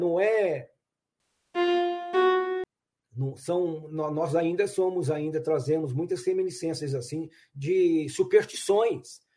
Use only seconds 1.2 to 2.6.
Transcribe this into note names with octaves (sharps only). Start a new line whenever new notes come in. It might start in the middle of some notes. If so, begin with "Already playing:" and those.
F4
F#4